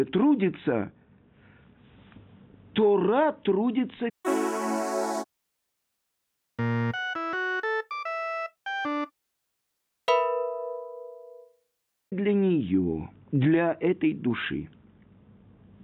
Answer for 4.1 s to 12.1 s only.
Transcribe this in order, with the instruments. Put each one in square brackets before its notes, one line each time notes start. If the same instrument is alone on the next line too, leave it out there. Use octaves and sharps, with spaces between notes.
[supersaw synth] A3 C#4 E4 F#4
[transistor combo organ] A#2
F#5
E4
F#4
A4
D6
E5
G5
D4
[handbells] A#4 B4 E5 B5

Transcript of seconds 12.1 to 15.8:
для нее, для этой души.